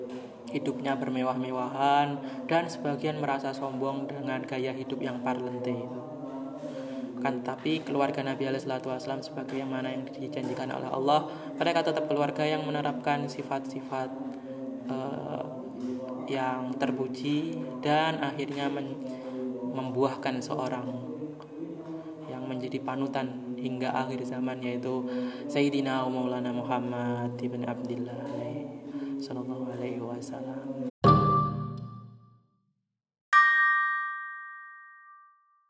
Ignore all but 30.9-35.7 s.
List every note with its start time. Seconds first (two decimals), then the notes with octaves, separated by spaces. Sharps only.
31.04 D#2 A#2 D3 G3 D4 C#6 D6
33.33 D6 G6 A#6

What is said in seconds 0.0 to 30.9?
hidupnya bermewah-mewahan dan sebagian merasa sombong dengan gaya hidup yang parlente. Itu kan tapi keluarga Nabi Wasallam sebagai yang mana yang dijanjikan oleh Allah mereka tetap keluarga yang menerapkan sifat-sifat uh, yang terpuji dan akhirnya membuahkan seorang yang menjadi panutan hingga akhir zaman yaitu Sayyidina Maulana Muhammad ibn Abdullah sallallahu alaihi wasallam.